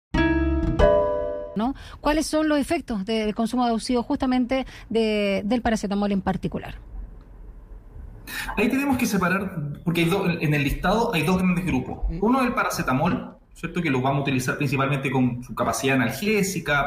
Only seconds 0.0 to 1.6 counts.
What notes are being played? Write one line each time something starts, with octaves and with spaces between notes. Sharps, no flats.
C#2 D#4 E4
D#3 B3
C4 C#4 G#4 B4 D5 E5 B5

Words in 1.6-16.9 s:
¿no? ¿Cuáles son los efectos del consumo abusivo justamente del paracetamol en particular? Ahí tenemos que separar, porque en el listado hay dos grandes grupos. Uno es el paracetamol, ¿cierto? Que lo vamos a utilizar principalmente con su capacidad analgésica